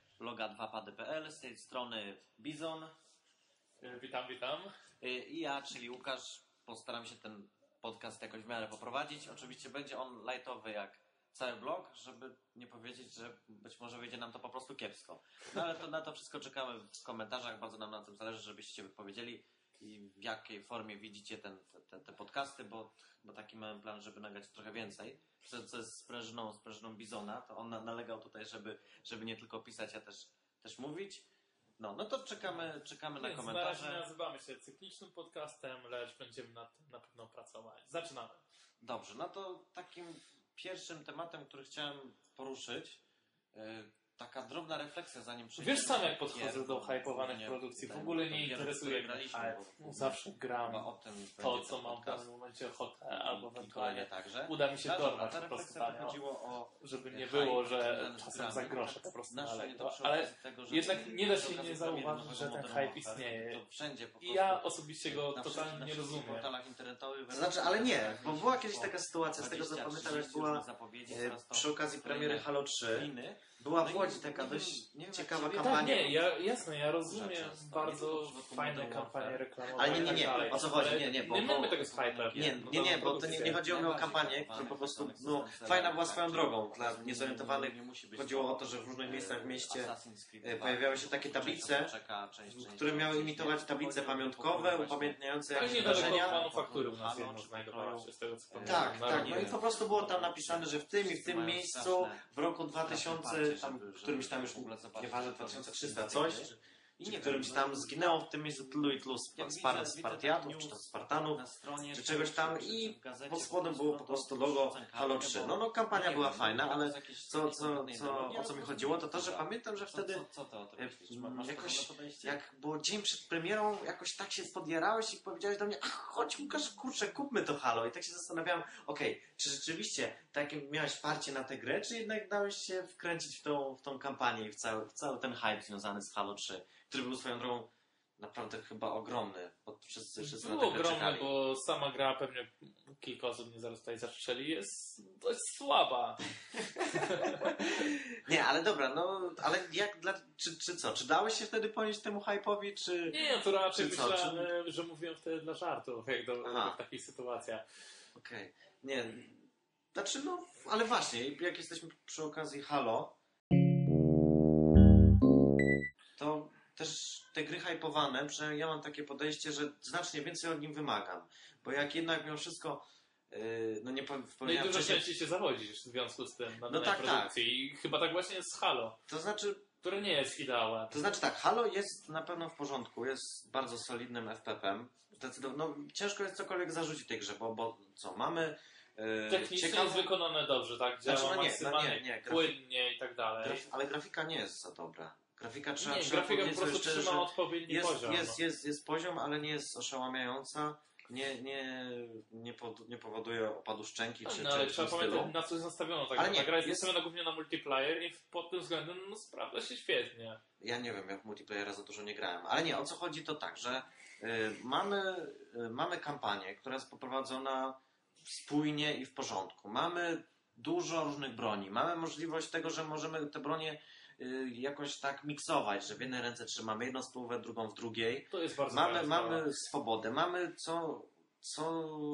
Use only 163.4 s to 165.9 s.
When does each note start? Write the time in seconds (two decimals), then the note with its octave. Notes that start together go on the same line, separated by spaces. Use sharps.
163.51 C#3 F3
163.88 D#2
164.74 C#2 G2 G3
165.22 C#2 C4
165.59 B6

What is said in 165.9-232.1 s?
to też te gry hypowane, przynajmniej ja mam takie podejście, że znacznie więcej od nim wymagam, bo jak jednak mimo wszystko, yy, no nie powiem, No i dużo częściej się zawodzisz w związku z tym na No tak, tak. produkcji. I chyba tak właśnie jest z Halo, to znaczy które nie jest ideałem. To znaczy tak, Halo jest na pewno w porządku, jest bardzo solidnym FPP-em. No, ciężko jest cokolwiek zarzucić tej grze, bo, bo co, mamy e, Technicznie ciekawą- jest wykonane dobrze, tak? Działa Znaczy, no nie, no maksymalnie nie, nie, grafik- płynnie i tak dalej. graf, ale grafika nie jest za dobra. Grafika trzeba, nie, trzeba grafika po prostu trzyma odpowiedni jest, poziom. jest, no. jest, jest poziom, ale nie jest oszałamiająca. Nie, nie, nie, pod, nie powoduje opadu szczęki czy, No, czy ale w trzeba pamiętać, stylu. na co jest nastawiona ta Ale nie, Ta gra jest jest- nastawiona głównie na multiplayer i pod tym względem no, sprawdza się świetnie. Ja nie wiem, ja w multiplayera za dużo nie grałem. Ale nie, o co chodzi to tak, że y, mamy, y, mamy kampanię, która jest poprowadzona spójnie i w porządku. Mamy dużo różnych broni. Mamy możliwość tego, że możemy te bronie jakoś tak miksować, że w jednej ręce trzymamy jedną spluwę, drugą w drugiej. To jest bardzo Mamy, mamy swobodę. Mamy co, co,